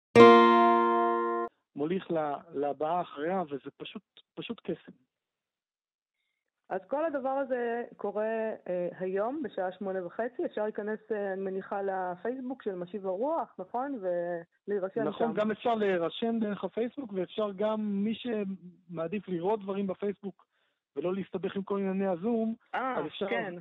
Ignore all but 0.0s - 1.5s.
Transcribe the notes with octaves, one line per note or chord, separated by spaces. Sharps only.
A#3 F4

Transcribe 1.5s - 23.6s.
מוליך לבאה אחריה, וזה פשוט, פשוט קסם. אז כל הדבר הזה קורה אה, היום בשעה שמונה וחצי, אפשר להיכנס, אה, אני מניחה, לפייסבוק של משיב הרוח, נכון? ולהירשם נכון, שם. נכון, גם אפשר להירשם דרך הפייסבוק, ואפשר גם, מי שמעדיף לראות דברים בפייסבוק, ולא להסתבך עם כל ענייני הזום, אה, אפשר, כן.